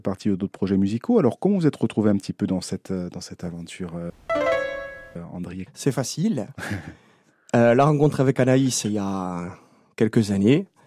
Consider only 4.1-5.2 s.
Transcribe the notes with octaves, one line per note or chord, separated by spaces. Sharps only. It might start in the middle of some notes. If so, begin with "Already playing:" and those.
E5
D4
C5
E5
C#5